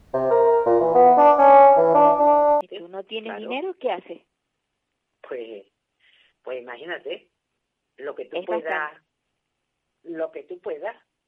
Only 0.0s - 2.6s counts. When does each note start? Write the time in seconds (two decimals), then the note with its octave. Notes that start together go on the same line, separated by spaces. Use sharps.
0.14 C3
0.31 A#4
0.66 A#2
0.80 E3
0.95 B3
1.17 D4
1.38 C#4
1.77 E3
1.94 D4
2.19 D4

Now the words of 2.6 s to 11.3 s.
Si tú no tienes Claro. dinero, ¿qué haces? Pues, pues imagínate lo que tú Es puedas, bastante. lo que tú puedas.